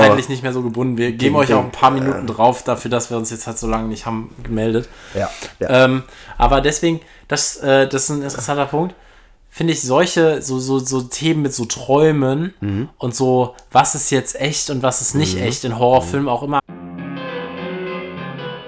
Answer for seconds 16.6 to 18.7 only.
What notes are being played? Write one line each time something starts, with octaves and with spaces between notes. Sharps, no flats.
F2
C#3
C5
F2 B4
F#3 C5
F2 C5
C#3 C5
B4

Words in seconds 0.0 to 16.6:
zeitlich nicht mehr so gebunden. Wir geben euch auch ein paar ja. Minuten drauf dafür, dass wir uns jetzt halt so lange nicht haben gemeldet. Ja, ja. Ähm, aber deswegen, das, äh, das ist ein interessanter Punkt. Finde ich solche, so, so, so Themen mit so Träumen Mhm. und so, was ist jetzt echt und was ist nicht echt in Horrorfilmen auch immer